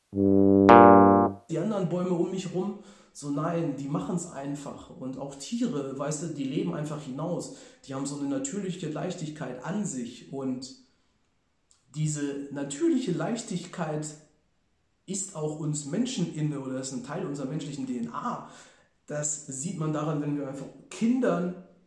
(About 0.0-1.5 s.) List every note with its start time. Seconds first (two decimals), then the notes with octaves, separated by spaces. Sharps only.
0.14 G2
0.69 A#2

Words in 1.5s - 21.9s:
die anderen Bäume um mich rum. So nein, die machen es einfach. Und auch Tiere, weißt du, die leben einfach hinaus. Die haben so eine natürliche Leichtigkeit an sich. Und diese natürliche Leichtigkeit ist auch uns Menschen inne oder ist ein Teil unserer menschlichen DNA. Das sieht man daran, wenn wir einfach Kindern